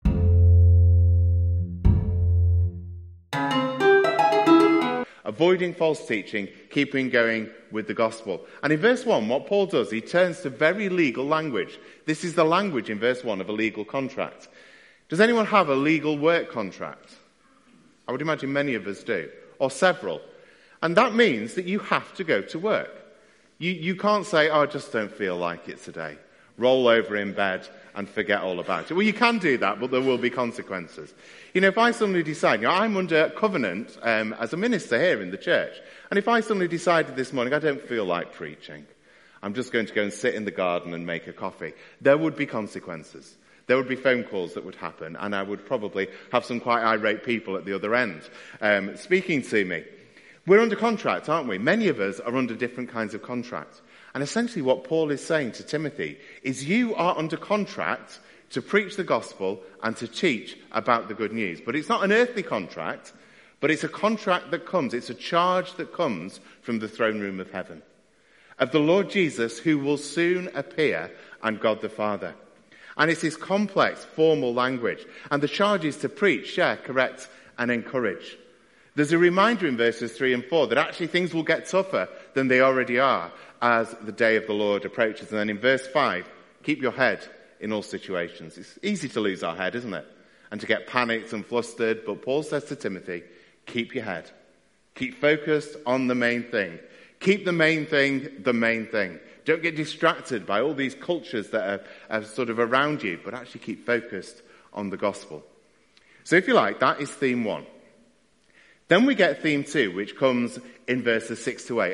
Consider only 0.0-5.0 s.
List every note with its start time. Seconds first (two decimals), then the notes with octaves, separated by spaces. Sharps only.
0.05 F2
1.85 F2
3.33 C#3
3.51 C4
3.80 G4
4.04 E5
4.19 G#5
4.32 G#4
4.46 E4
4.60 G#4
4.81 B3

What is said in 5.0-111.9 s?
avoiding false teaching, keeping going with the gospel. And in verse 1, what Paul does, he turns to very legal language. This is the language in verse 1 of a legal contract. Does anyone have a legal work contract? I would imagine many of us do, or several. And that means that you have to go to work. You, you can't say, oh, I just don't feel like it today. Roll over in bed and forget all about it. Well, you can do that, but there will be consequences. You know, if I suddenly decide, you know, I'm under covenant um, as a minister here in the church, and if I suddenly decided this morning, I don't feel like preaching, I'm just going to go and sit in the garden and make a coffee, there would be consequences. There would be phone calls that would happen, and I would probably have some quite irate people at the other end um, speaking to me. We're under contract, aren't we? Many of us are under different kinds of contract. And essentially what Paul is saying to Timothy is you are under contract to preach the gospel and to teach about the good news. But it's not an earthly contract, but it's a contract that comes, it's a charge that comes from the throne room of heaven. Of the Lord Jesus who will soon appear and God the Father. And it's this complex, formal language. And the charge is to preach, share, correct, and encourage. There's a reminder in verses 3 and 4 that actually things will get tougher than they already are as the day of the Lord approaches. And then in verse 5, keep your head in all situations. It's easy to lose our head, isn't it? And to get panicked and flustered. But Paul says to Timothy, keep your head. Keep focused on the main thing. Keep the main thing the main thing. Don't get distracted by all these cultures that are, are sort of around you, but actually keep focused on the gospel. So if you like, that is theme one. Then we get theme two, which comes in verses six to eight.